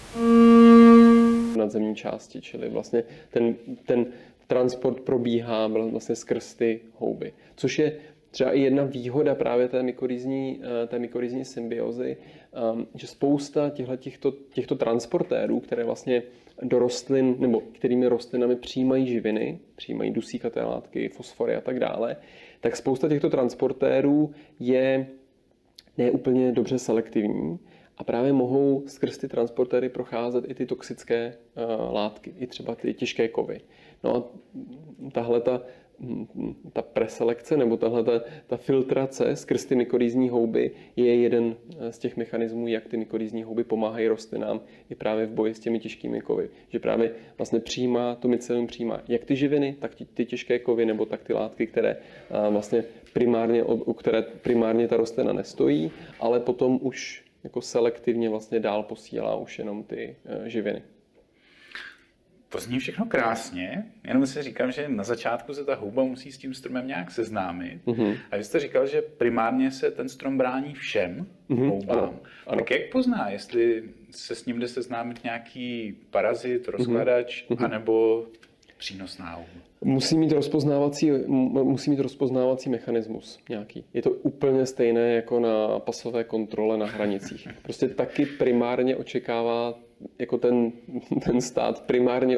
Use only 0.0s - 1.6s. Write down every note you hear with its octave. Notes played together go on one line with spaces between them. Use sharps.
A#3